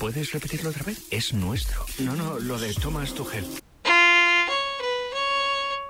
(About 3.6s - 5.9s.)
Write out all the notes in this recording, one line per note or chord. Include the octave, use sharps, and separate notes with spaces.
F4
C#5
B4
C#5